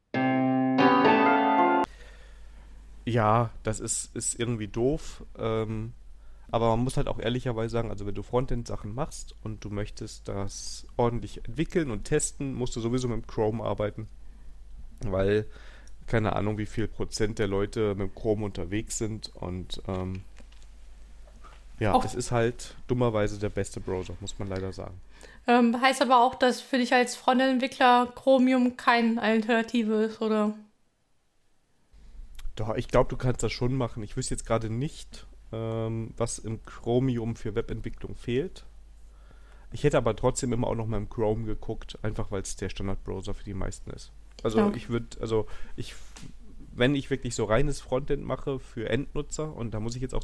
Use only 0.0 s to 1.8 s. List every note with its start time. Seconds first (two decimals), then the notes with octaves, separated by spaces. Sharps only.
0.14 C3
0.78 B3 C#4 G4 C#5
1.05 A3 A5 A#5
1.26 F5
1.58 F3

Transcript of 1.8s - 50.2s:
ja, das ist, ist irgendwie doof. Ähm, aber man muss halt auch ehrlicherweise sagen, also wenn du Frontend-Sachen machst und du möchtest das ordentlich entwickeln und testen, musst du sowieso mit Chrome arbeiten. Weil keine Ahnung, wie viel Prozent der Leute mit Chrome unterwegs sind und ähm, ja, Auch- es ist halt dummerweise der beste Browser, muss man leider sagen. Ähm, heißt aber auch, dass für dich als Frontend-Entwickler Chromium keine Alternative ist, oder? Doch, ich glaube, du kannst das schon machen. Ich wüsste jetzt gerade nicht, ähm, was im Chromium für Webentwicklung fehlt. Ich hätte aber trotzdem immer auch noch mal im Chrome geguckt, einfach weil es der Standardbrowser für die meisten ist. Also Ja. ich würde, also ich, wenn ich wirklich so reines Frontend mache für Endnutzer, und da muss ich jetzt auch